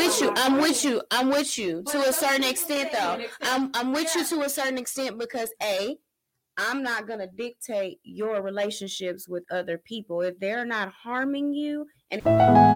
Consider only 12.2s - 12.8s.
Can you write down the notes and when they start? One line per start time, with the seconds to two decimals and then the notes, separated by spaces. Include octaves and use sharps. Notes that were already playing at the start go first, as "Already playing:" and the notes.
12.25 A2 E5
12.40 F#5
12.47 E3 G#3 B3
12.55 G#5